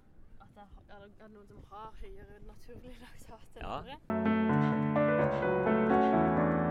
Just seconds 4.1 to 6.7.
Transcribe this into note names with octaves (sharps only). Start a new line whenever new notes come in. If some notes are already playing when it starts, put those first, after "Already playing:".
Already playing: F#2 A3 E5
A3
D3
D3
D4
B4
C#2 C#5
F#3 B4
A3 A4
C#4 F#4
E2 E4
E4
E2 D4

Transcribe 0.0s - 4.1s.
at det er, er det noen som har høyere naturlig laktat enn Ja, andre?